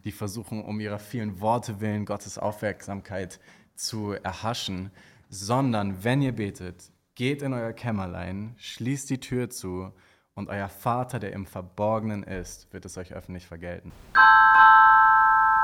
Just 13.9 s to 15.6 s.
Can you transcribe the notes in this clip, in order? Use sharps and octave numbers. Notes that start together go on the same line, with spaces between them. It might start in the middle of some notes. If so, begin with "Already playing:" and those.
A5 C6 E6 G6 G#6
A5 C6 E6 G6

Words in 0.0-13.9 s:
die versuchen, um ihrer vielen Worte willen Gottes Aufmerksamkeit zu erhaschen, sondern wenn ihr betet, geht in euer Kämmerlein, schließt die Tür zu und euer Vater, der im Verborgenen ist, wird es euch öffentlich vergelten.